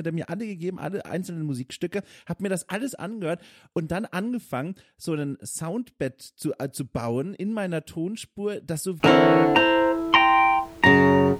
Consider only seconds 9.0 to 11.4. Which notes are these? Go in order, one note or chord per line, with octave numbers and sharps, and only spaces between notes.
D3 E3 C4 E4 A#4 C#5
E4 C5 A#5
G5 A#5 C6
F#2 C#3 A#5